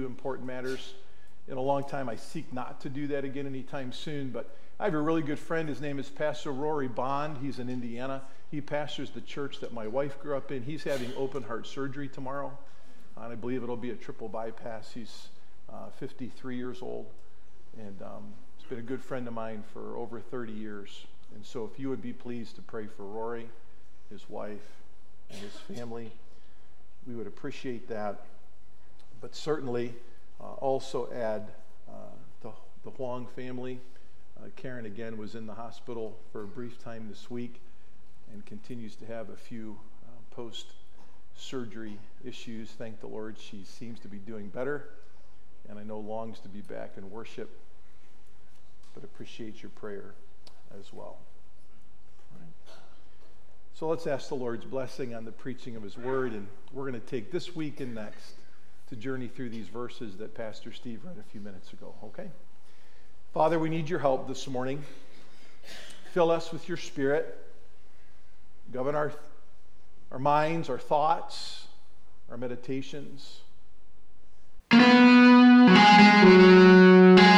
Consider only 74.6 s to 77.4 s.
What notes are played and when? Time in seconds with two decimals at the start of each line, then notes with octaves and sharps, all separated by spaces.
74.73 A#3
74.80 B3
75.67 F#3
75.75 G#3
75.99 G#3
76.22 F#3
77.17 G#3